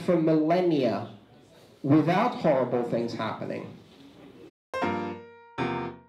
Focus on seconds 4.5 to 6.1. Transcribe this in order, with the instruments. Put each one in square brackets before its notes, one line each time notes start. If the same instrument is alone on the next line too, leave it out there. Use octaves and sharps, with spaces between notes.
[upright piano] C5
G2 F3 A#3 A#4
E2 C3 F3 A#3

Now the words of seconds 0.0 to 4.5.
for millennia without horrible things happening.